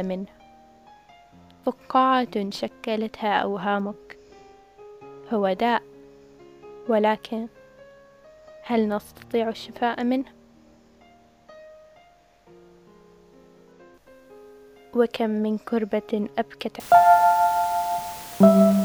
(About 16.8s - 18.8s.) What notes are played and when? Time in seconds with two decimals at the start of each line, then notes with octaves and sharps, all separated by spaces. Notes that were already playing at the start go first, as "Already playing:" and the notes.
16.92 F5 A5
18.40 G3 E5